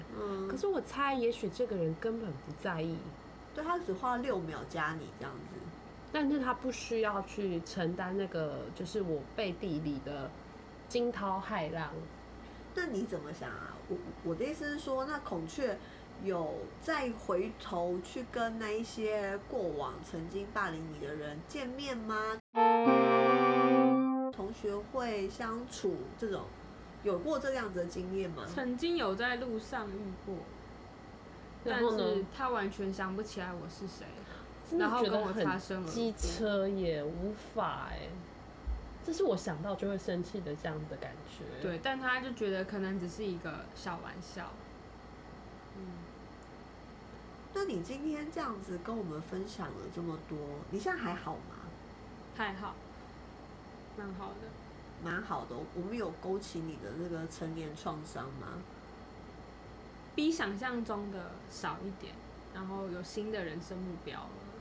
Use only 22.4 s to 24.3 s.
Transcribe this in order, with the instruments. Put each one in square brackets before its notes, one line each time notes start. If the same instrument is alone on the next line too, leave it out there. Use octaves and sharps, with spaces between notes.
[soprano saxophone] A#3 [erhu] A4
[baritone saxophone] C3 [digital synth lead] C4 [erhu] D6
[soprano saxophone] B3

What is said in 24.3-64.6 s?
同学会相处这种，有过这样子的经验吗？曾经有在路上遇过，但是他完全想不起来我是谁。然后跟我觉得很擦身而过机车也无法哎、这是我想到就会生气的这样的感觉。对，但他就觉得可能只是一个小玩笑。那你今天这样子跟我们分享了这么多，你现在还好吗？还好，蛮好的。蛮好的，我们有勾起你的那个成年创伤吗？比想象中的少一点，然后有新的人生目标了。